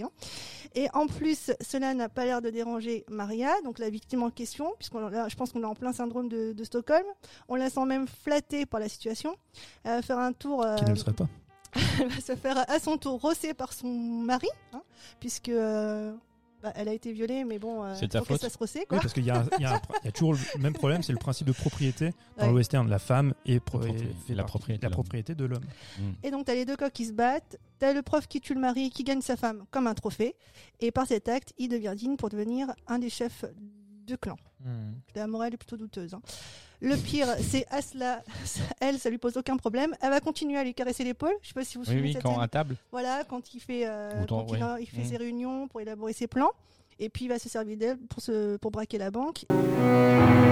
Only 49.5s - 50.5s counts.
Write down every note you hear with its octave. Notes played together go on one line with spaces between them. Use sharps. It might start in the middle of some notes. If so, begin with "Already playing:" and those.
Already playing: C3 D#3 F#3
B2 B3
G#1 G#2 E3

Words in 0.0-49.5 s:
hein. Et en plus, cela n'a pas l'air de déranger Maria, donc la victime en question, puisqu'on je pense qu'on est en plein syndrome de, de Stockholm. On la sent même flattée par la situation. Elle va faire un tour. euh, Qui ne le serait pas. elle va se faire à son tour rosser par son mari, hein, puisque euh, bah, elle a été violée, mais bon, euh, C'est faut qu'elle faute. se rosser, Oui, parce qu'il y a, y, y toujours le même problème, c'est le principe de propriété dans Ouais. le western. La femme est, pro- La propriété- fait la propriété la de l'homme. propriété de l'homme. Et donc, t'as les deux coqs qui se battent. T'as le prof qui tue le mari, qui gagne sa femme comme un trophée. Et par cet acte, il devient digne pour devenir un des chefs de clan. Hmm. La morale est plutôt douteuse. hein. Le pire, c'est Asla. Elle, ça lui pose aucun problème. Elle va continuer à lui caresser l'épaule. Je sais pas si vous vous souvenez oui, cette quand à table. Voilà, quand il fait, euh, quand il, fait Mm. ses réunions pour élaborer ses plans. Et puis il va se servir d'elle pour se, pour braquer la banque.